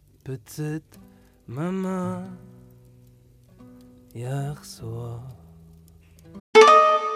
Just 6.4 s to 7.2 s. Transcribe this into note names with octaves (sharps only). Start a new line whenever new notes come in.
A4
D5
D#5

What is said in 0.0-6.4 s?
petite maman hier soir